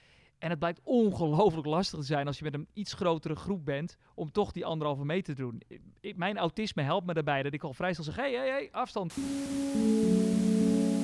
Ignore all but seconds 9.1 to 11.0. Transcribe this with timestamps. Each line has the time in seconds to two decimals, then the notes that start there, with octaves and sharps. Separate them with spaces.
9.17 C#4
9.46 C#4
9.75 A3
10.03 F#3
10.33 A3
10.61 C#4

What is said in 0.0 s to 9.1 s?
En het blijkt ongelooflijk lastig te zijn als je met een iets grotere groep bent, om toch die anderhalve meter te doen. Mijn autisme helpt me daarbij dat ik al vrij snel zeg, hey, hey, hey, afstand